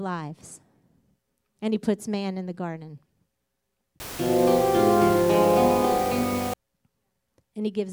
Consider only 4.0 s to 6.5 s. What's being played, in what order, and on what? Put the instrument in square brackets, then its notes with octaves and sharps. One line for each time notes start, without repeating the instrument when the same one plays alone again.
[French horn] B2 [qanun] F3
[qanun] G4
[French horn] G#2 [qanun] F4
[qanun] F3
[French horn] G2 [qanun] G#3
[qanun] B3
[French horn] G2 [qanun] G4
[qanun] B3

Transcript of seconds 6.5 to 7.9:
And He gives